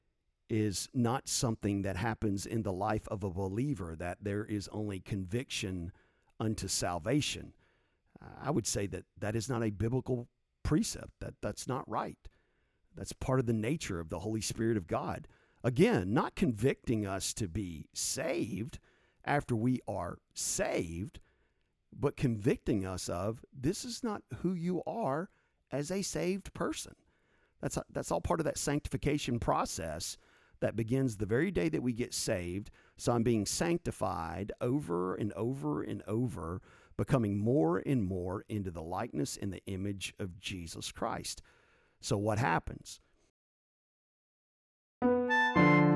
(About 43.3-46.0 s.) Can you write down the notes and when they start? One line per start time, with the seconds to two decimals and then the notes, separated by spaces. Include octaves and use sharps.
45.02 B3
45.30 A5
45.56 D3 F3 C6